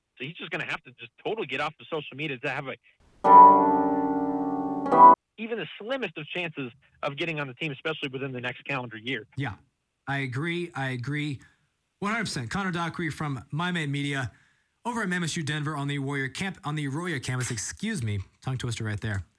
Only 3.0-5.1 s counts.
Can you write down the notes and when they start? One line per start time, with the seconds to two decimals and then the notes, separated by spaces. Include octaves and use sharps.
3.24 F#2 D3 G3 D4
4.86 C#4
4.92 E3 G3 B3